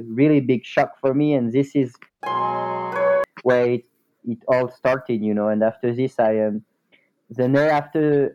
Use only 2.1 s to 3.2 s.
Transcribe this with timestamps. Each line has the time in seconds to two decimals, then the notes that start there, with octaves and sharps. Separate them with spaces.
2.23 B2 F#3 G#3 G#5 C6
2.92 B4 C#5